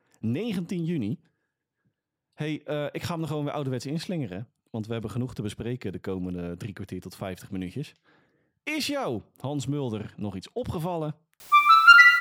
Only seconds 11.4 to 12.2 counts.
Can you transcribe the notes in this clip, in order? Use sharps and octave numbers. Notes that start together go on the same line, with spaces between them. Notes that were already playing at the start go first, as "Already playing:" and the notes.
D6
E6
F6
B6